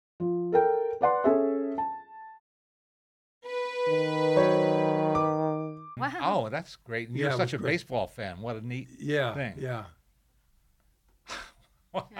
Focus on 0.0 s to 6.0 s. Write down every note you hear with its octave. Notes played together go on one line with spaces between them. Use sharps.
F3
A4 A#4 G5
B4 D5 F#5 C6
C#4 G#4 A4 E5
A5
B4
D#3
F#3 C5 C#5
D6